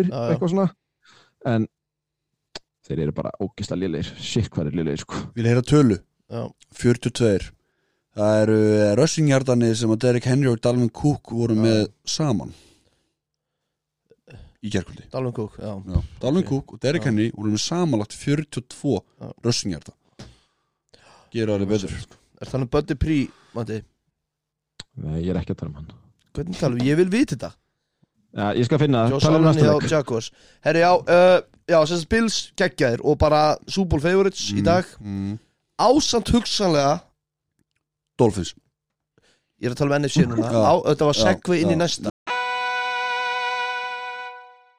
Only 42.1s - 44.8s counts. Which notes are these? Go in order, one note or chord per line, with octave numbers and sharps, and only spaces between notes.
B4 F#5